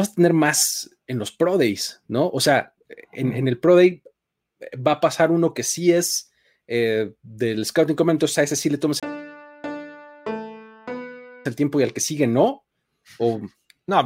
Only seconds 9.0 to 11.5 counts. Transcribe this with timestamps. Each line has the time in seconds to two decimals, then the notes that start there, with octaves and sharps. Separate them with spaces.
9.03 D4
9.64 D4
10.26 A3
10.87 B3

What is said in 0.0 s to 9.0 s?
vas a tener más en los Pro Days, ¿no? O sea, en, el Pro Day va a pasar uno que sí es eh, del Scouting Comment, o sea, ese sí le tomas